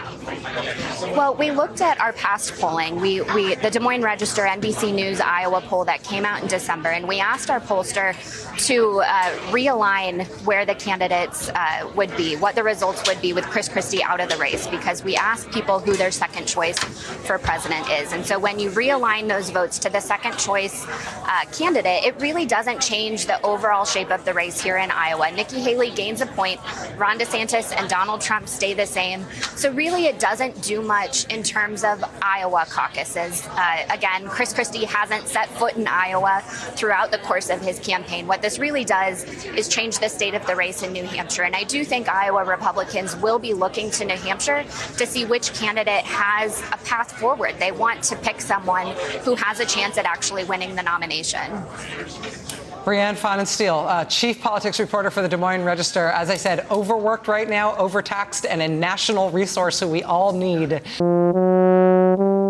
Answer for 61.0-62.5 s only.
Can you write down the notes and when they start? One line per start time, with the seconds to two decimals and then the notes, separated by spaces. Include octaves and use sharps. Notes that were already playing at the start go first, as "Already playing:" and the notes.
Already playing: F3
61.34 F#3
62.18 G3